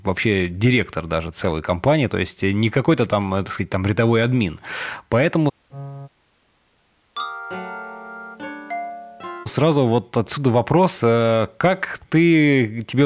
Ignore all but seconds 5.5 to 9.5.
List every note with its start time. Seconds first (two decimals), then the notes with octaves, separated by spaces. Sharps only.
5.72 C#3
7.16 G4 A#4 F5 D6 D#6
7.51 F#3 A3
8.40 G3 D4 C#5
8.70 F5
9.20 F4 E5 G5